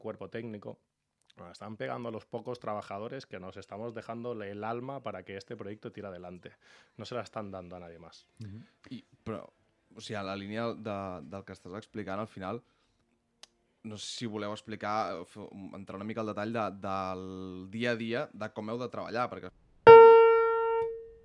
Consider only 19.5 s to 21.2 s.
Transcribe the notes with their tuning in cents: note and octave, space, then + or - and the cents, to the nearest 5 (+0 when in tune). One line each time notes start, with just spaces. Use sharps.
A#4 -40